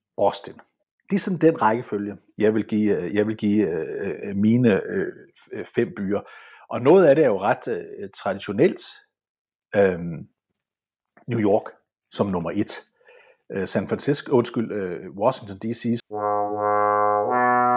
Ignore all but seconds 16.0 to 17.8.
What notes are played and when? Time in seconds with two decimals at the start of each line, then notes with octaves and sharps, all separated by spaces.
16.12 G#2
16.50 G#2
17.26 B2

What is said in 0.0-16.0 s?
Austin. Det er sådan den rækkefølge, jeg vil give, øh, jeg vil give øh, øh mine øh, fem byer. Og noget af det er jo ret øh, traditionelt. Øhm, New York som nummer et. Øh, San Francisco, undskyld, øh, Washington D.C.